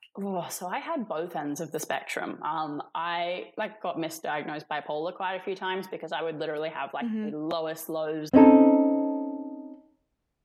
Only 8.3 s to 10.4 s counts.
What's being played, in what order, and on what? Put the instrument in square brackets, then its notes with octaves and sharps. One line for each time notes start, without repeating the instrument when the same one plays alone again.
[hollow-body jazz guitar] C4 C#4 D#4 A4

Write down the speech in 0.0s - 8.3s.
Oh, so I had both ends of the spectrum. Um, I like got misdiagnosed bipolar quite a few times because I would literally have like mm-hmm. the lowest lows.